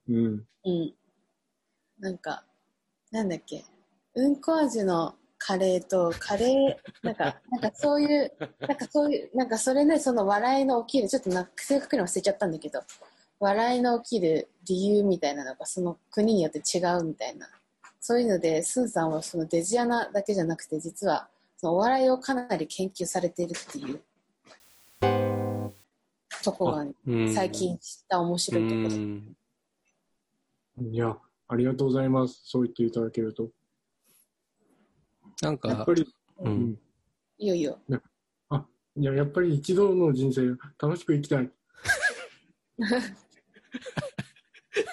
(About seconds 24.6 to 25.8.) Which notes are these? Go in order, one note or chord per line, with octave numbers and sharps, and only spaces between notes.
G#2 B3 G4 C5 F#5 G#5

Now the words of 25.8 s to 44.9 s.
ところが、うん最近知った面白いところ。うん。いや、ありがとうございます。そう言っていただけると。なんかやっぱ、り、う。うんん。いいよいいよ。あ、いや、やっぱり一度の人生、楽しく生きたい。